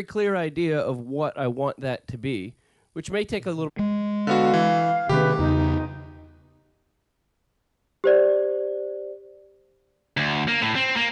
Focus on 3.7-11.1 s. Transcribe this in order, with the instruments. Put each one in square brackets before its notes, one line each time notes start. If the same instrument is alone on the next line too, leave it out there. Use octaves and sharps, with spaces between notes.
[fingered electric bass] G#3
[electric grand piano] D3 B3 F#4 [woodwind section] F5
[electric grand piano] E3
[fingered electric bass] C3 D#3 C#4 [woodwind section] A3 G#4 B4 [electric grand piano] G4
[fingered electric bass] E2 C#3 B3 [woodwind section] D#4
[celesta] G4 C5 D5
[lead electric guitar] D2
A#3
A2
C4
A#3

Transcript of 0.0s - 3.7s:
clear idea of what I want that to be, which may take a little